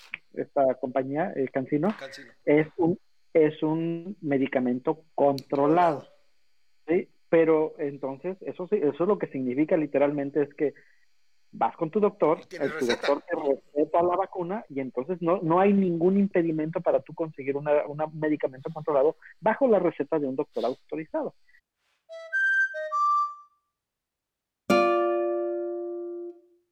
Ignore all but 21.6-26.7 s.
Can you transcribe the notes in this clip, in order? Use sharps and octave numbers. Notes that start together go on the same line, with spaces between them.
E5
G6
D#5
D6
F4 D5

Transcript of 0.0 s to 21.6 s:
esta compañía, el Cancino, es un es un medicamento controlado. ¿sí? Pero entonces, eso, eso lo que significa literalmente es que vas con tu doctor, el tu doctor te receta la vacuna y entonces no, no hay ningún impedimento para tú conseguir un medicamento controlado bajo la receta de un doctor autorizado.